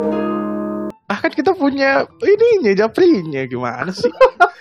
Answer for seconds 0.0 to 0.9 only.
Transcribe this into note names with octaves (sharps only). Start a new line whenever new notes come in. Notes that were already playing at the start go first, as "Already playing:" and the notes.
Already playing: C#2 C#3 G#3 D#4 A#4
F4 G#4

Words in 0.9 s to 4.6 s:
Ah kan kita punya ininya, japrinya gimana sih?